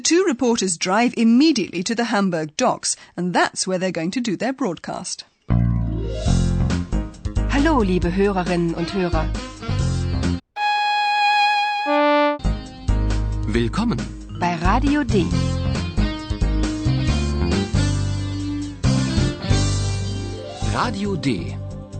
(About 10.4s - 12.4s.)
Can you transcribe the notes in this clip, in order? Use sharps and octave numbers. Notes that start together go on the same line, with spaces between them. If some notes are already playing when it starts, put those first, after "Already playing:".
G#5
D4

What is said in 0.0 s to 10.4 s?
two reporters drive immediately to the Hamburg docks, and that's where they're going to do their broadcast. Hallo, liebe Hörerinnen und Hörer.